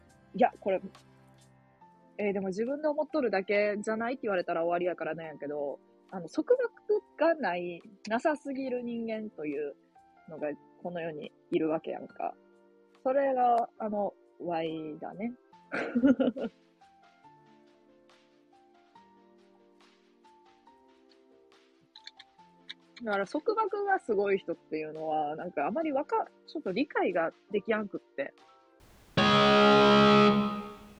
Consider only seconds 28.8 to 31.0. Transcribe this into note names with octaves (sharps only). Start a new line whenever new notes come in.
G#3 C#5